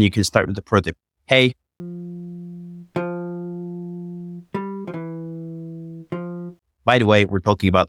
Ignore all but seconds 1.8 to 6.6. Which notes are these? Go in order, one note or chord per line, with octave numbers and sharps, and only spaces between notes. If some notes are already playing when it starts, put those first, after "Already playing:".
Already playing: F3
F3
G3
F3
E3
F3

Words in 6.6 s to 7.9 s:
by the way, we're talking about